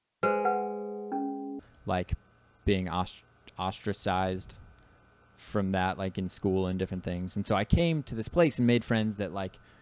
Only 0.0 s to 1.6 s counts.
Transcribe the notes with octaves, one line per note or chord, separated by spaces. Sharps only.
G#3 B4 C5
B4 F#5
C#4